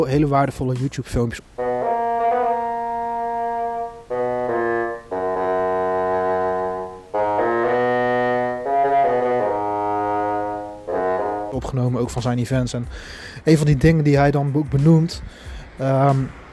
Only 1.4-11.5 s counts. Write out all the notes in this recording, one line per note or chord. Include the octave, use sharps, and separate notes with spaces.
B2
A#3
A#3
B3
A#3
B2
A#2
F#2
F#2
G#2
A#2
B2
C#3
C#3
B2
B2
G#2
F2
F#2
G#2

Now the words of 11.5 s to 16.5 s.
opgenomen, ook van zijn events. En een van die dingen die hij dan benoemt... Um,